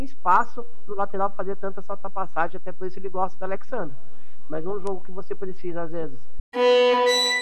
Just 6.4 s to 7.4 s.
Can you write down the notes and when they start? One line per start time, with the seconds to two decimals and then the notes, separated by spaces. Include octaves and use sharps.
6.56 B3
7.07 B6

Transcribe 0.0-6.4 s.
espaço no lateral fazer tanta ultrapassagem, até por isso ele gosta do Alexandre. Mas um jogo que você precisa às vezes